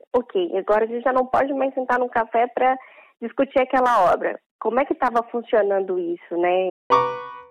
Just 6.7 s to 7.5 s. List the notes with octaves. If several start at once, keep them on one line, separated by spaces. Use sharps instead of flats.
B4 A#5 C#6 D6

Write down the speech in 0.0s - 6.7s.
Ok, agora a gente já não pode mais sentar num café para discutir aquela obra. Como é que estava funcionando isso, né?